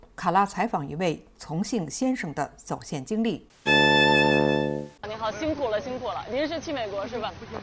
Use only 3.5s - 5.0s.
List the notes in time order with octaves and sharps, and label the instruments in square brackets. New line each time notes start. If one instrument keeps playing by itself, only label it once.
[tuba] D2 [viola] A5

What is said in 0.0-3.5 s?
卡拉采访一位从姓先生的走线经历。